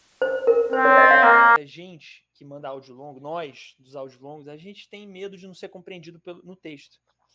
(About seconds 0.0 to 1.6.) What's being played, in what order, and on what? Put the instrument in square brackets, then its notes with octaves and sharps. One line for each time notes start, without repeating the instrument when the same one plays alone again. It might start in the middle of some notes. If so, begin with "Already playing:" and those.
[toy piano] C5
A#4
[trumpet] C4 [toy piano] C5
[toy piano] C#5
D#5
F5
[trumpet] A#3